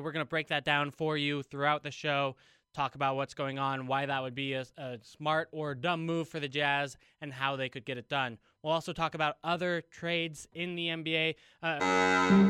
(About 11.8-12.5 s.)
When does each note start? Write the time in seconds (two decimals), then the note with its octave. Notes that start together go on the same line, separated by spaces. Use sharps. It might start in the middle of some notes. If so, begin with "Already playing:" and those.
Already playing: F#2
12.30 G3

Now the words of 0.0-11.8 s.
we're going to break that down for you throughout the show, talk about what's going on, why that would be a, a smart or dumb move for the Jazz, and how they could get it done. We'll also talk about other trades in the NBA, uh,